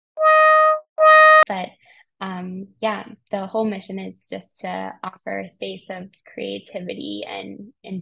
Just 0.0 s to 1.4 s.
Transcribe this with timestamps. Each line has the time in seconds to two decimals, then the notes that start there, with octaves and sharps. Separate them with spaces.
0.19 D#5
1.00 D#5